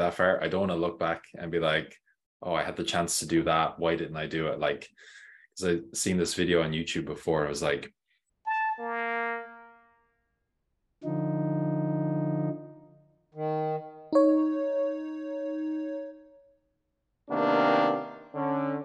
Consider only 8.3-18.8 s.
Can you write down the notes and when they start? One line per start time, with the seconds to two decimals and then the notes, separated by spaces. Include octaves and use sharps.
8.46 A5
8.78 A#3
11.04 D3 F3 D#4
13.35 D#3
14.13 D#4 C#5
17.31 C3 D#3 A#3 B3 D4
18.35 D3 C#4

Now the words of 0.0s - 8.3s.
that far, I don't want to look back and be like, oh, I had the chance to do that. Why didn't I do it? Like, because I've seen this video on YouTube before. It was like